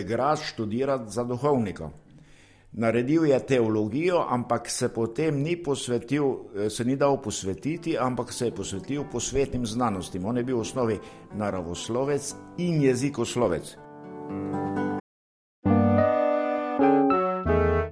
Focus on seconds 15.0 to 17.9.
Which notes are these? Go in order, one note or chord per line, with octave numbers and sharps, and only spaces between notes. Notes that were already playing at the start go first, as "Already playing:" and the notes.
G2 A#3 B3 D4
D#5
D3 C#4 G#4 G5
F#3 E6
E2 D#3 A3 G#4